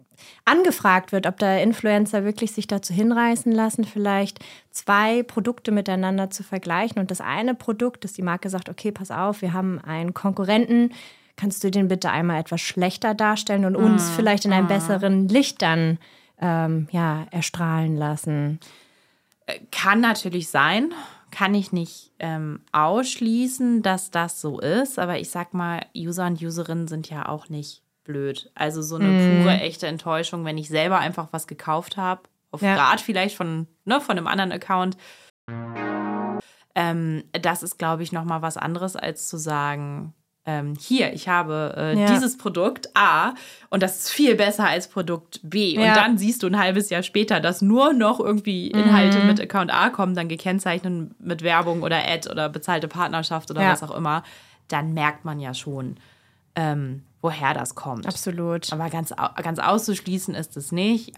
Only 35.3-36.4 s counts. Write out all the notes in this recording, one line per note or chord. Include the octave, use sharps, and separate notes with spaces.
A#2
G#3 D#4 F#4
A#2